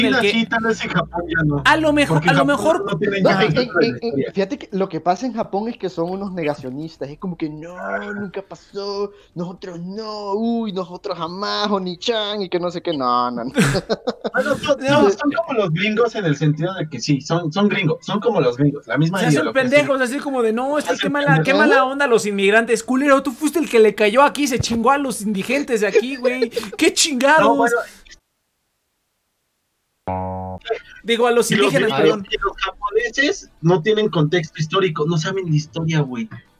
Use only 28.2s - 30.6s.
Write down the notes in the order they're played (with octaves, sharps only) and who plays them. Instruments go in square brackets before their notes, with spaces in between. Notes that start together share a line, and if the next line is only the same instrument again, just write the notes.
[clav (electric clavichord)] F#2